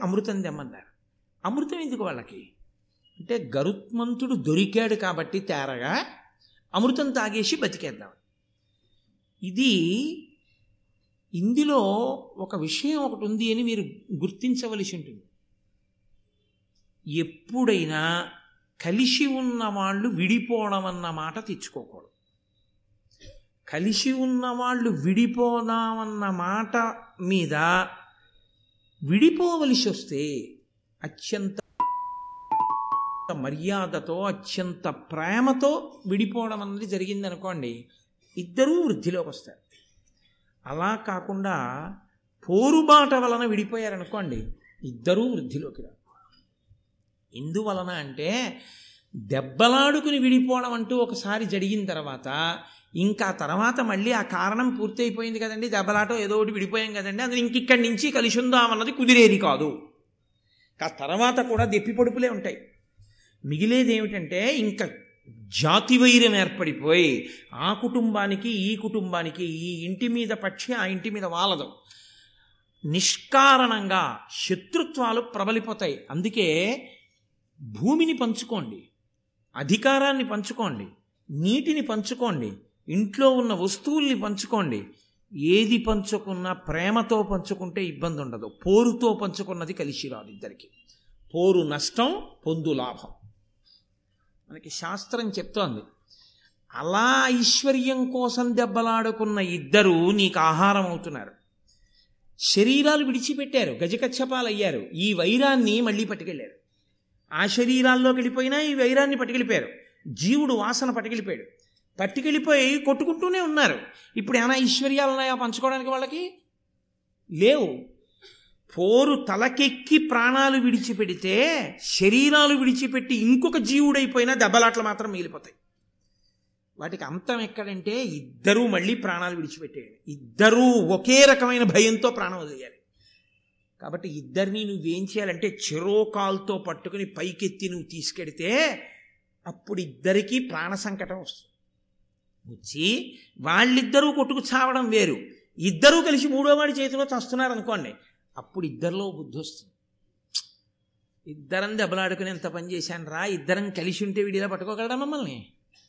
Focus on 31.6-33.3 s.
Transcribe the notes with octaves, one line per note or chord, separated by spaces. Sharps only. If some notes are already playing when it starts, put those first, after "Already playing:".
B5
A5
B5
C#6
C#6